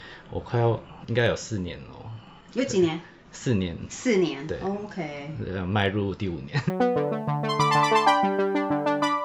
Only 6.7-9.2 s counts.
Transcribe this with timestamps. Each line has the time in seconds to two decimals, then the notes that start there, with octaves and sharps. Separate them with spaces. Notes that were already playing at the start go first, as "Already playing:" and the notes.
Already playing: F#3
6.80 B3
6.96 D3
7.12 A3
7.27 D3
7.43 A3
7.48 C6
7.59 D3 B5 D6
7.71 D3 A5 C6
7.83 B5 D6
7.91 A3 A5 C6
8.07 D4 G5 B5
8.23 G3
8.39 G3
8.55 D4
8.70 D3
8.86 D4
9.02 D4 B5 D6